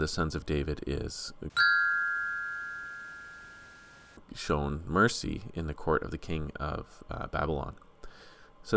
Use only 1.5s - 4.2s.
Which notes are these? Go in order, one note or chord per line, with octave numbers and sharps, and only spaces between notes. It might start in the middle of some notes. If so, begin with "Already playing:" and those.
F6 G6 G#6